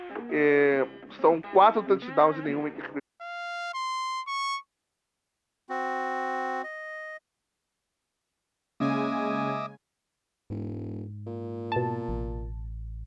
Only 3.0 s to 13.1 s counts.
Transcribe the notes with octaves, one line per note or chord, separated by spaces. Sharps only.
F5
C6
C#6
C4 F#4
D#5
C#3 G#3 A#3 C#4 D#5 E5 G#5 D6
E1 G#2
A#2
B2 A5
A1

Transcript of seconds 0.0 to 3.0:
É, são quatro touchdowns e nenhuma